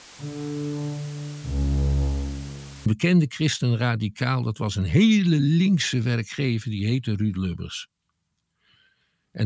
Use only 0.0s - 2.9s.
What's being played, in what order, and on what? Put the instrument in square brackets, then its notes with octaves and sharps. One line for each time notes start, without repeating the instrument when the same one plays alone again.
[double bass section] D3
C#2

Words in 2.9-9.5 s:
bekende christenradicaal, dat was een hele linkse werkgever, die heette Ruud Lubbers. En